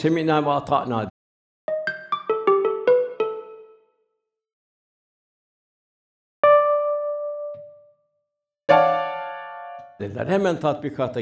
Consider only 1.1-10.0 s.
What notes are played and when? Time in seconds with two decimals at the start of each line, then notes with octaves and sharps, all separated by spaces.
1.68 D#5
1.87 G6
2.12 D6
2.30 A4
2.47 G4
2.65 A4
2.88 B4
3.20 A4
6.44 D5
8.69 C#5 D5 F5 F#5 A5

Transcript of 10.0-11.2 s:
dediler. Hemen tatbikata